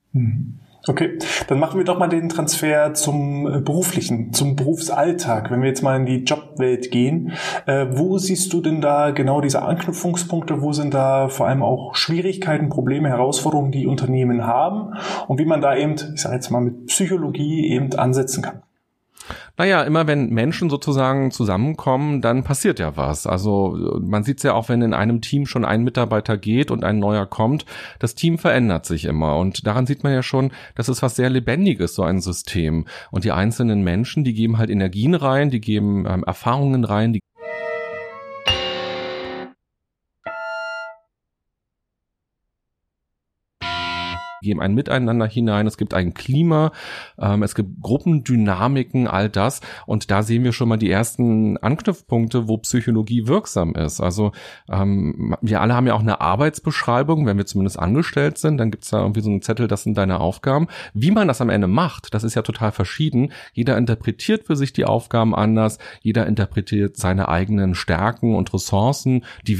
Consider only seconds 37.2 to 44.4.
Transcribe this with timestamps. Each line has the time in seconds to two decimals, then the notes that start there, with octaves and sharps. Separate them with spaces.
37.39 A#4 D#5 E5
38.08 C#5
38.48 F#3 C4 F7
40.27 E5 A5 E6 F6
43.62 F2 F5 B5